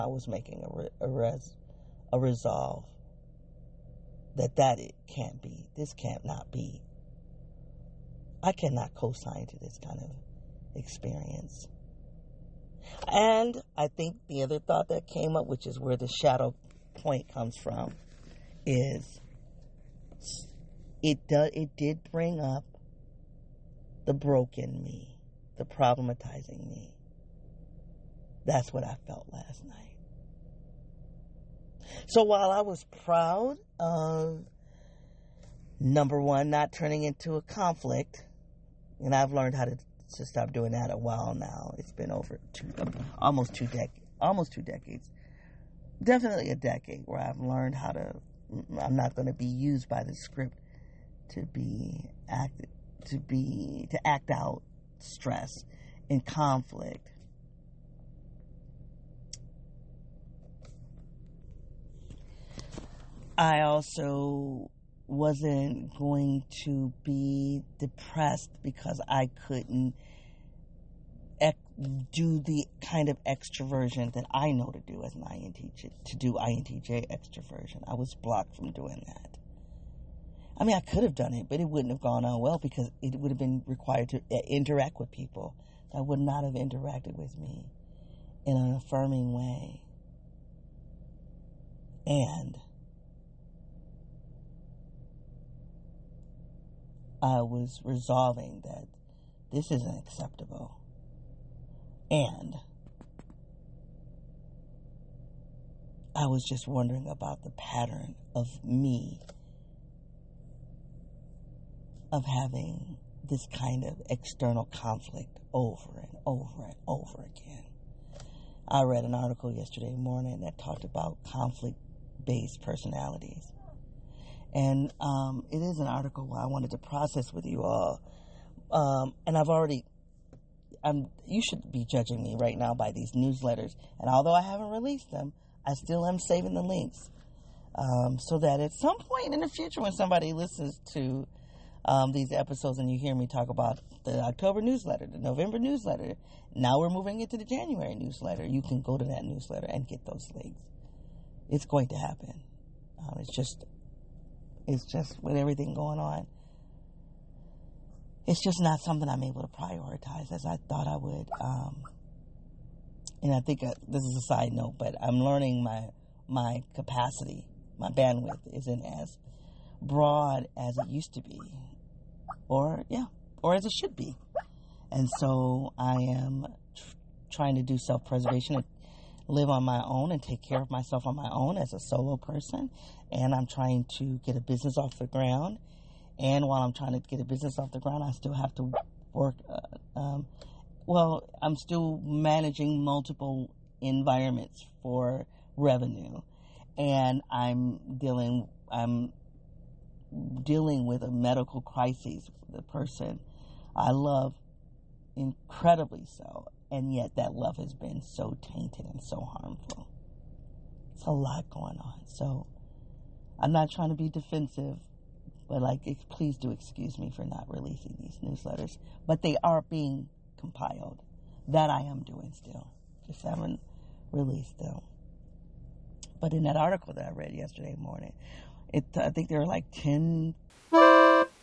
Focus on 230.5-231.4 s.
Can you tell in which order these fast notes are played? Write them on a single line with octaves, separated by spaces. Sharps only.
E4 D5 C5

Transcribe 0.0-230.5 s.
I was making a, re, a, res, a resolve that that it can't be. This can't not be. I cannot co-sign to this kind of experience. And I think the other thought that came up, which is where the shadow point comes from, is it does it did bring up the broken me, the problematizing me. That's what I felt last night. So while I was proud of number one, not turning into a conflict, and I've learned how to, to stop doing that a while now. It's been over two, almost two decades, almost two decades, definitely a decade where I've learned how to. I'm not going to be used by the script to be acted to be to act out stress and conflict. I also wasn't going to be depressed because I couldn't do the kind of extroversion that I know to do as an INTJ, to do INTJ extroversion. I was blocked from doing that. I mean, I could have done it, but it wouldn't have gone on well because it would have been required to uh, interact with people that would not have interacted with me in an affirming way. And I was resolving that this isn't acceptable. And I was just wondering about the pattern of me of having this kind of external conflict over and over and over again. I read an article yesterday morning that talked about conflict based personalities. And um, it is an article I wanted to process with you all. Um, and I've already, I'm, you should be judging me right now by these newsletters. And although I haven't released them, I still am saving the links. Um, so that at some point in the future, when somebody listens to um, these episodes and you hear me talk about the October newsletter, the November newsletter, now we're moving into the January newsletter, you can go to that newsletter and get those links. It's going to happen. Um, it's just it's just with everything going on. It's just not something I'm able to prioritize as I thought I would. Um, and I think uh, this is a side note, but I'm learning my my capacity, my bandwidth isn't as broad as it used to be, or yeah, or as it should be. And so I am tr- trying to do self preservation and live on my own and take care of myself on my own as a solo person. And I'm trying to get a business off the ground. And while I'm trying to get a business off the ground, I still have to work. Uh, um, well, I'm still managing multiple environments for revenue, and I'm dealing. I'm dealing with a medical crisis a person I love incredibly so, and yet that love has been so tainted and so harmful. It's a lot going on. So I'm not trying to be defensive, but like, please do excuse me for not releasing these newsletters. But they are being compiled. That I am doing still. Just haven't released them. But in that article that I read yesterday morning, it, I think there are like 10